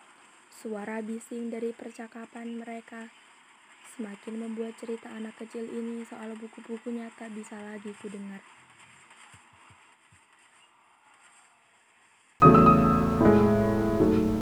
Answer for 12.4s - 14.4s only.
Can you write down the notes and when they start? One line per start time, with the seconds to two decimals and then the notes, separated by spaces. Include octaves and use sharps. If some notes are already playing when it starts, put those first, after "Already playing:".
12.42 E2 C#3 F#3 A3 D#6
12.54 E6
12.66 D#6
13.20 A2 G#3
14.00 G#2 F#3 A3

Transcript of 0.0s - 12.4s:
Suara bising dari percakapan mereka semakin membuat cerita anak kecil ini soal buku-bukunya tak bisa lagi kudengar.